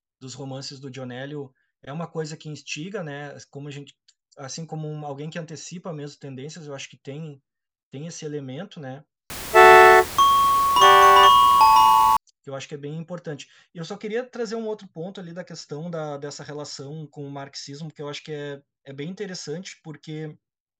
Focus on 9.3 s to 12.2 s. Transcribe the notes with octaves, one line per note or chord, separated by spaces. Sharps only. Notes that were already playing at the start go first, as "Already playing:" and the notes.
F#4 A4 E5 A5
C#6
B5
G4 D5 F#5 A5 C#6
C#6
B5
C#6
A5
B5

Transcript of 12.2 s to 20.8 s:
Que eu acho que é bem importante. Eu só queria trazer um outro ponto ali da questão da, dessa relação com o marxismo, que eu acho que é, é bem interessante, porque